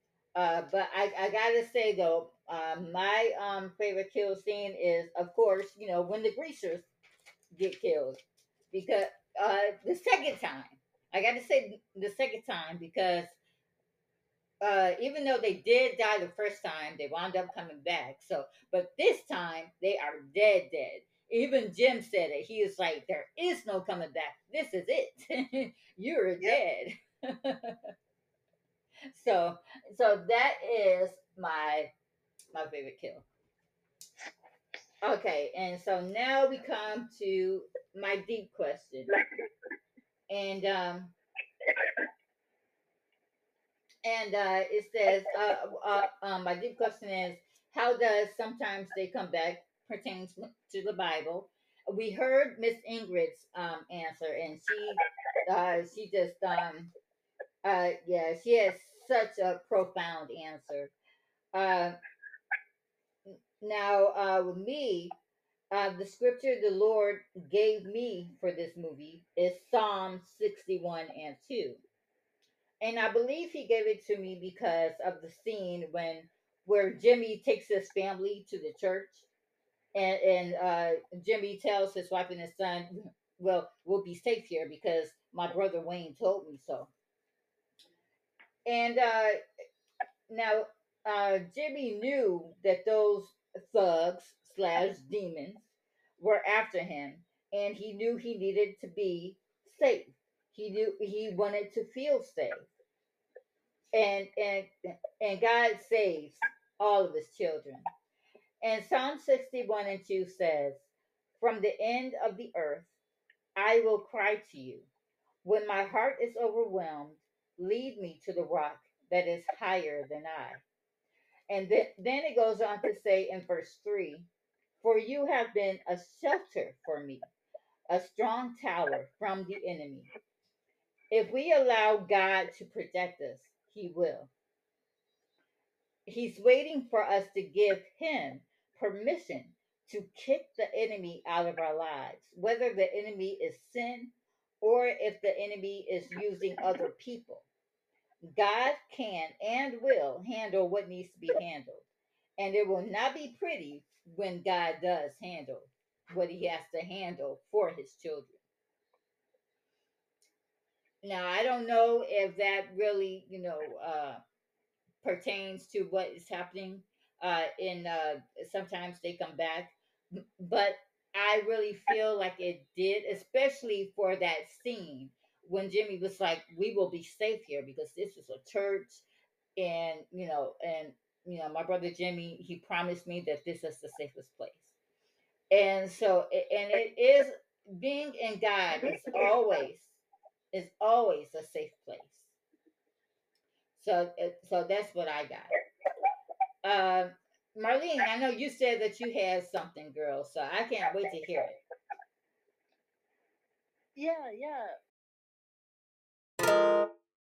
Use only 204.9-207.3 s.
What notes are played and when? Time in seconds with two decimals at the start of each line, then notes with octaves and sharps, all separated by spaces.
206.39 F3
206.43 A#4
206.47 G#3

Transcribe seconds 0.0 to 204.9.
Uh, but I, I gotta say though, uh, my um, favorite kill scene is, of course, you know, when the greasers get killed, because uh, the second time, I gotta say the second time because uh, even though they did die the first time, they wound up coming back. So, but this time they are dead, dead. Even Jim said it. He is like, there is no coming back. This is it. You're dead. so, so that is my my favorite kill. Okay, and so now we come to my deep question. And um and uh, it says, uh, uh, um, my deep question is, how does sometimes they come back pertains to the Bible? We heard Miss Ingrid's um, answer, and she uh, she just um, uh, yeah, she has such a profound answer. Uh, now, uh, with me, uh, the scripture the Lord gave me for this movie is Psalm 61 and 2 and I believe he gave it to me because of the scene when where Jimmy takes his family to the church, and and uh, Jimmy tells his wife and his son, "Well, we'll be safe here because my brother Wayne told me so." And uh, now uh, Jimmy knew that those thugs slash demons were after him, and he knew he needed to be safe. He knew he wanted to feel safe and and and God saves all of his children. And Psalm 61 and 2 says, From the end of the earth I will cry to you. When my heart is overwhelmed, lead me to the rock that is higher than I. And then, then it goes on to say in verse 3 For you have been a shelter for me, a strong tower from the enemy. If we allow God to protect us, he will. He's waiting for us to give him permission to kick the enemy out of our lives, whether the enemy is sin or if the enemy is using other people. God can and will handle what needs to be handled. And it will not be pretty when God does handle what he has to handle for his children. Now, I don't know if that really, you know, uh, pertains to what is happening uh, in uh, sometimes they come back, but I really feel like it did, especially for that scene when Jimmy was like, "We will be safe here because this is a church," and you know, and you know, my brother Jimmy, he promised me that this is the safest place, and so, and it is being in God is always is always a safe place. So, so that's what I got. Uh, Marlene, I know you said that you had something, girl. So I can't wait to hear it. Yeah, yeah.